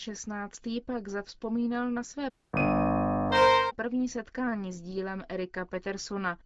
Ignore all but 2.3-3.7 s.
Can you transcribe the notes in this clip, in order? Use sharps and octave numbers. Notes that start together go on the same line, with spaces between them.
G1 D#7
A#4 C5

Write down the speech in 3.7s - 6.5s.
první setkání s dílem Erika Petersona.